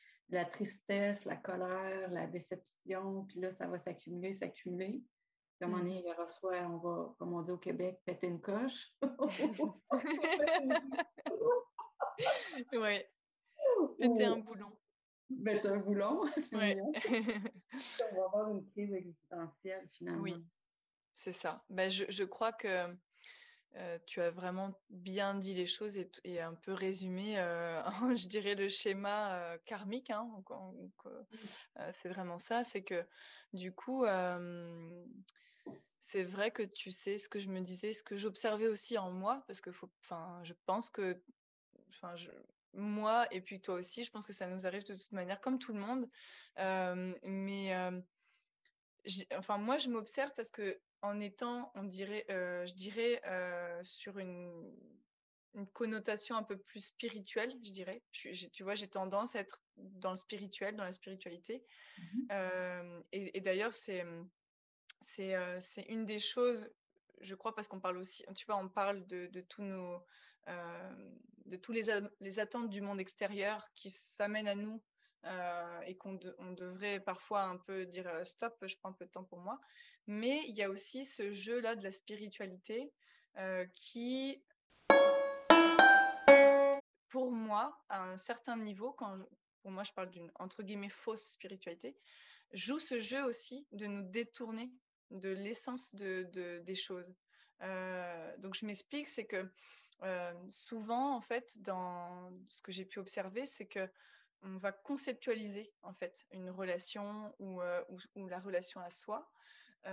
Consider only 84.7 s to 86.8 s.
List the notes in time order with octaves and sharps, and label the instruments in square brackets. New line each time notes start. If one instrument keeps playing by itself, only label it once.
[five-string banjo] C#5
E4
G5
C#4